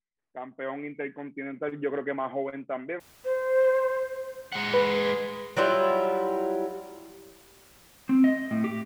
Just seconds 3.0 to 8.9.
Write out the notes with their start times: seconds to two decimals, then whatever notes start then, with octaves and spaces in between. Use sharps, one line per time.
3.25 C5
4.53 G#3 F#5
4.74 B4
5.57 F#3 G3 E4 F4
8.09 C4
8.24 D#5
8.51 A2
8.64 G4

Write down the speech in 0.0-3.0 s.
campeón intercontinental, yo creo que más joven también.